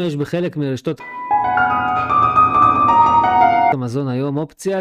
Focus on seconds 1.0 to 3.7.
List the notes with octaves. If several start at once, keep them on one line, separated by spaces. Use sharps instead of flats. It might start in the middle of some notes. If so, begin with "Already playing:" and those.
Already playing: B5
G#5
F#5
F6
D#6
D#6
D6
D#6
D#6
D6
D#6
D6
A#5
A#5
F#5
F5